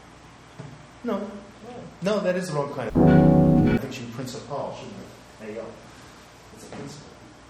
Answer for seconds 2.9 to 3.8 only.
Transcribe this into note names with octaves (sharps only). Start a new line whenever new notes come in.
E2 D#3 F#3 C#4
A#2 G#3 B3